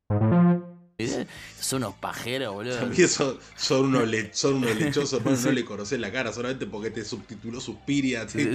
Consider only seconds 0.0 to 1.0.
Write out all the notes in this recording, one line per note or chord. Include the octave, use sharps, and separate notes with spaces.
G#2
A2
F3